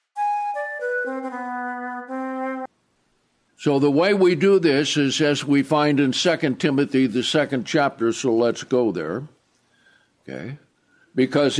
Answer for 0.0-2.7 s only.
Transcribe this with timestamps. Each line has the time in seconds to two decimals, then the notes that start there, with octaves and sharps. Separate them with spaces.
0.16 G#5
0.55 D5
0.81 B4
1.06 C4
1.23 C4
1.31 B3
2.08 C4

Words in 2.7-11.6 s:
So the way we do this is as we find in 2 Timothy, the second chapter, so let's go there. Okay. Because